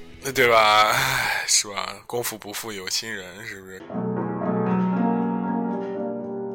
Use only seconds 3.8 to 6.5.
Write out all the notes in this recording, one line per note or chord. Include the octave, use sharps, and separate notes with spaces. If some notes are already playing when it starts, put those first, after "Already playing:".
Already playing: E2
B2 F#3 A3
E2
B2 F#3 A3
F#3
A#3 C#4
F#3
A#3 C#4
G3
A#3 D4
G3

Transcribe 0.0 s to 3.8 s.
那对吧？是吧？功夫不负有心人，是不是？